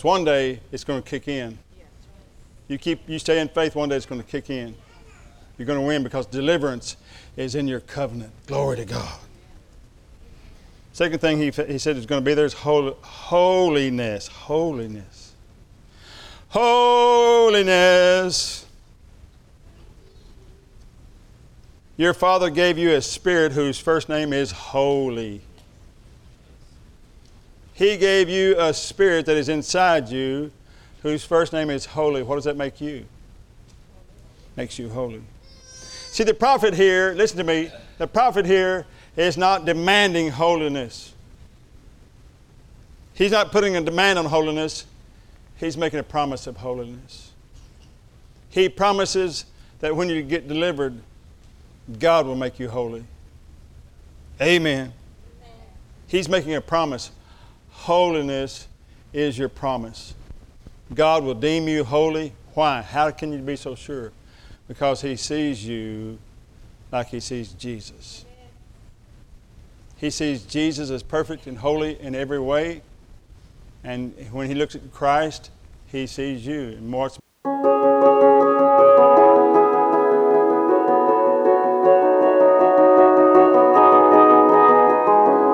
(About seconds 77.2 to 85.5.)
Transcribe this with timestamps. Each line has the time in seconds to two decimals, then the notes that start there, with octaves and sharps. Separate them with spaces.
77.45 C#4
77.64 G#4 C#5
77.83 C#4
78.01 G#4 C#5
78.21 C#4
78.40 G#4 C#5
78.59 C#4
78.78 G#4 C#5
78.97 B3
79.17 E4 G#4
79.36 B3
79.54 E4 G#4
79.73 B3
79.92 E4 G#4
80.11 B3
80.31 E4 G#4
80.50 B3
80.68 F#4 A4 C#5
80.88 B3
81.06 F#4 A4 C#5
81.26 B3
81.45 F#4 A4 C#5
81.64 B3
81.83 F#4 A4 C#5
82.02 D#4
82.21 F#4 C#5 E5
82.40 D#4
82.59 F#4 C#5 E5
82.78 D#4
82.97 F#4 C#5 E5
83.17 D#4
83.35 F#4 C#5 E5
83.54 B3
83.74 D#4 G#4 D#5
83.92 B3
84.11 D#4 G#4 D#5
84.30 B3
84.49 D#4 G#4 D#5
84.68 B3
84.87 D#4 G#4 D#5
85.07 G#3
85.25 C#4 E4 B4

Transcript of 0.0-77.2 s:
one day it's going to kick in. You keep you stay in faith, one day it's going to kick in. You're going to win because deliverance is in your covenant. Glory to God. Second thing he, he said is going to be there is hol- holiness. Holiness. Holiness. Your Father gave you a spirit whose first name is holy. He gave you a spirit that is inside you whose first name is holy. What does that make you? Makes you holy. See, the prophet here, listen to me, the prophet here is not demanding holiness. He's not putting a demand on holiness, he's making a promise of holiness. He promises that when you get delivered, God will make you holy. Amen. He's making a promise. Holiness is your promise. God will deem you holy. Why? How can you be so sure? Because He sees you like He sees Jesus. He sees Jesus as perfect and holy in every way. And when He looks at Christ, He sees you. And what's